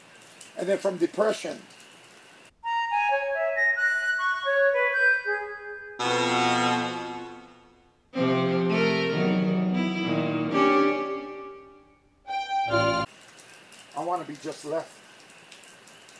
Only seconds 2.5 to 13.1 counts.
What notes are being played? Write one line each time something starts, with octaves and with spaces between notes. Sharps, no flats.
A#5
G#5
C#5
E5
A#6
F#6
C#6
C#5
B4
G6
G#4
F2 B2
C3 F3 C4
A3 A#4
E2 D#3 F#3
B3 E4
A#2 D#3
C#4 D4 G4
G5
A1 F4 D5 F6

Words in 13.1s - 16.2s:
I want to be just left